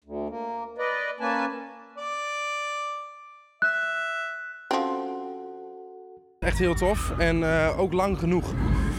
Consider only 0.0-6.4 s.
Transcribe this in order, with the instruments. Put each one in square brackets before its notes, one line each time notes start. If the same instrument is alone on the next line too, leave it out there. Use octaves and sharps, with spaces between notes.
[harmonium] D2
A#3
B4 D5 D#5
A#3 C#4 B4 G#5 A5
[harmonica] D5
[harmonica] E5 [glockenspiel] F#6
[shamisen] F3 C4 [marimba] C#4 F5 [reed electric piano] F#4 A4 F#5